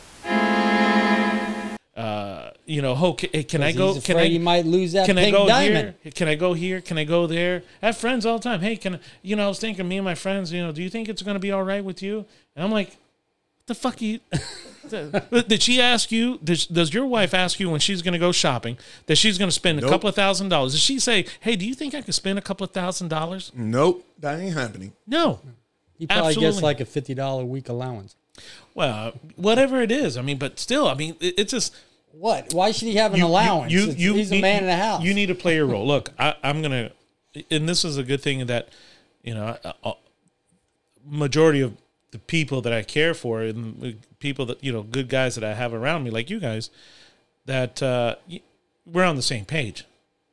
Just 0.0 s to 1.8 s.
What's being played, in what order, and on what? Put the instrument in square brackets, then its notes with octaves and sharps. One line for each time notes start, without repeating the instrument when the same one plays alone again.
[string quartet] G#3 A3 C4 E4 F4 G#4